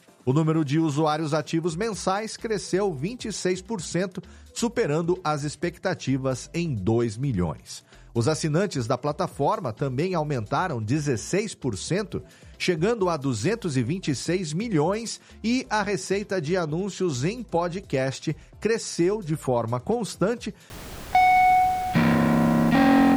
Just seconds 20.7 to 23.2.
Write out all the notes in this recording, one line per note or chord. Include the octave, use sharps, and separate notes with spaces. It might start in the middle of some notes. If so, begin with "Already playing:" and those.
F#5
E3 A#3
A#3 C#4